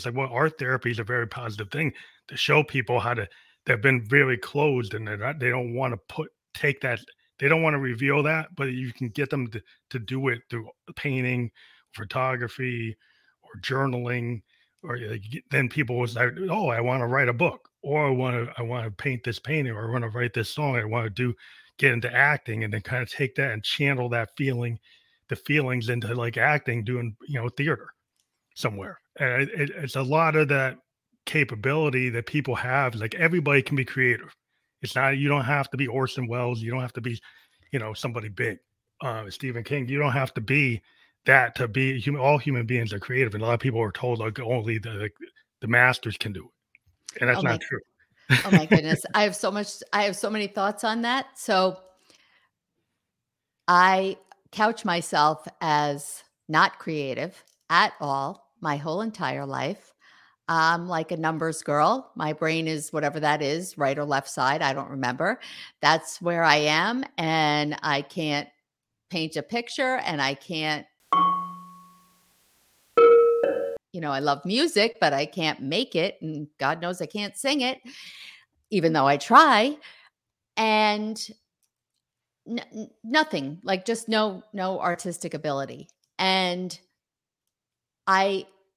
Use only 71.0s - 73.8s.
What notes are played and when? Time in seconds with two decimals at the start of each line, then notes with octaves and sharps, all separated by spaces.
71.13 C#6
72.97 A#4
73.43 C#5